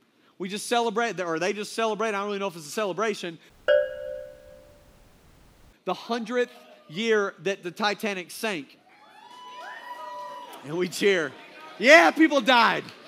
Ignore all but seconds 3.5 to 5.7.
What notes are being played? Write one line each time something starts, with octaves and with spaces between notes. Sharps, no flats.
C5 D5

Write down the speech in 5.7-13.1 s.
the 100th year that the Titanic sank. And we cheer. Yeah, people died.